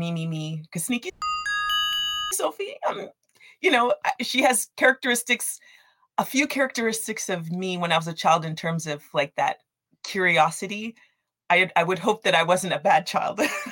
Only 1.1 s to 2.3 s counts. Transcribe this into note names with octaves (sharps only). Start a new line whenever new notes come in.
D#6
G#6
F#7
F#7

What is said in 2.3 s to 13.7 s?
Sophie, um, you know, she has characteristics, a few characteristics of me when I was a child in terms of like that curiosity I, I would hope that I wasn't a bad child,